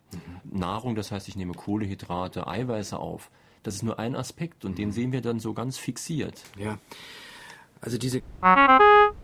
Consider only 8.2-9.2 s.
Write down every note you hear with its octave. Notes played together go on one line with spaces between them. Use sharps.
F#3
C#4
C4
G#4